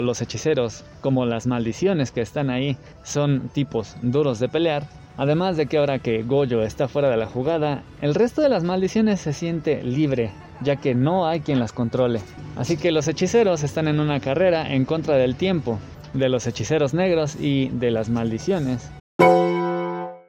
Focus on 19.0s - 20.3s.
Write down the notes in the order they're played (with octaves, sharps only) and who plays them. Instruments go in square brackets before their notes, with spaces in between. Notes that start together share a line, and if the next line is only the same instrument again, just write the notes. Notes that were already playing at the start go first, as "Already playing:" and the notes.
[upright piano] F3 A4 C5 F#5 B5 C#7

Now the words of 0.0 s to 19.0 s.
los hechiceros como las maldiciones que están ahí, son tipos duros de pelear. Además de que ahora que Goyo está fuera de la jugada, el resto de las maldiciones se siente libre ya que no hay quien las controle. Así que los hechiceros están en una carrera en contra del tiempo, de los hechiceros negros y de las maldiciones,